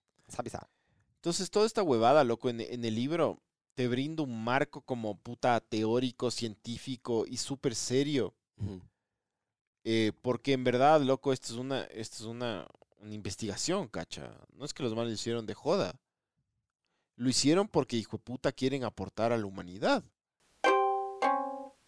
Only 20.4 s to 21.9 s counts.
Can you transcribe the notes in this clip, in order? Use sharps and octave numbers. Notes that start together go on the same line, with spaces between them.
G4 C5 G5
C4 C#4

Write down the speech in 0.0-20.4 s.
Zambia. Entonces, toda esta huevada, loco, en, en el libro te brinda un marco como puta teórico, científico y súper serio. Eh, porque en verdad, loco, esto es una, esto es una, una investigación, cacha. No es que los manes lo hicieron de joda. Lo hicieron porque, hijo de puta, quieren aportar a la humanidad.